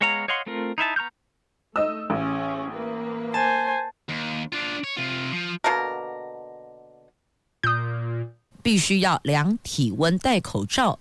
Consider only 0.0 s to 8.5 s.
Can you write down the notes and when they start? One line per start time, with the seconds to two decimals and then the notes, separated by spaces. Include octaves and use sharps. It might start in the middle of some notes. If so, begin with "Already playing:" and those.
0.01 G#3 B3 C#5 F5 A#5
0.28 C#5 D#5 F5 F#5 C6
0.46 A3 C4 F4 A#4
0.78 D#4 E4 E5 A5
0.96 B3 A#5 C#6 F6 G6
1.76 A3 D#4 D#5 E6
2.10 A1 C#4 G#4
2.71 A#3 B4
3.34 C5 G#5 A5
4.09 D#2
4.53 D4 F4
4.84 C#5
4.97 C3 F4
5.32 F3
5.64 B2 D3 A#3 A#4
7.63 A#2 D#6 G6